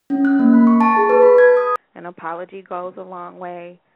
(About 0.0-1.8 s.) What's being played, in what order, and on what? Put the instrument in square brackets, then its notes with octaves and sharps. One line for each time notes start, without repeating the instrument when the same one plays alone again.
[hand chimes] C#4
F#6
A#3
B5
C#6
A5
G#4
B4
B5
G#6
D#6